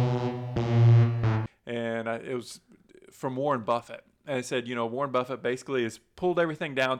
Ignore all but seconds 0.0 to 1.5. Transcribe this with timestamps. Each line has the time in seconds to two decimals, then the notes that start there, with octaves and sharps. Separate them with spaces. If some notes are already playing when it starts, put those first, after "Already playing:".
Already playing: B2
0.56 A#2
1.23 A2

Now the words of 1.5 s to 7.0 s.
and I, it was from Warren Buffett, and it said, you know, Warren Buffett basically has pulled everything down